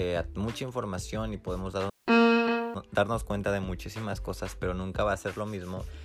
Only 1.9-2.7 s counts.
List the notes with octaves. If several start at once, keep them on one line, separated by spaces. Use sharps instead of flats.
A#3